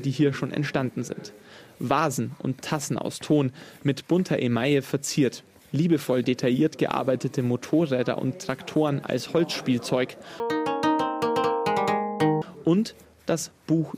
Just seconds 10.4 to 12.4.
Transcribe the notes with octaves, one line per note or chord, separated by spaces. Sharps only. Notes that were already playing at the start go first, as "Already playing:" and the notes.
Already playing: A#3
D#4
C#4
D#4
C4
A#3
C4
A#3
G#3
G3
G#3
D#3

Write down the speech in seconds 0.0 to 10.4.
die hier schon entstanden sind. Vasen und Tassen aus Ton, mit bunter Emaille verziert. Liebevoll detailliert gearbeitete Motorräder und Traktoren als Holzspielzeug